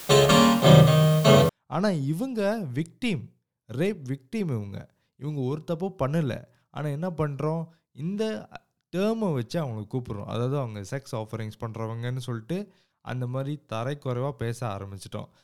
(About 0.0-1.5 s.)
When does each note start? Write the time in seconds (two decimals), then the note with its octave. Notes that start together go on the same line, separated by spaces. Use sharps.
0.09 C#2 G#3 A3 F4 A5
0.29 G3 A#3 C#4 D4 F4
0.62 C2 F#2 D#3 G3
0.87 D#3
1.25 E2 G2 C#3 A3